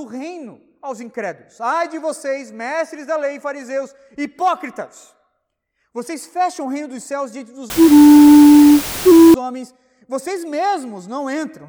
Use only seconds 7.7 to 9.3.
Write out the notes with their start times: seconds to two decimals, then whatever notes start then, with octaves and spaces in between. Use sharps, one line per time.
7.78 E4
7.89 D4
9.05 F#4
9.11 E4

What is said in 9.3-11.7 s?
homens, vocês mesmos não entram,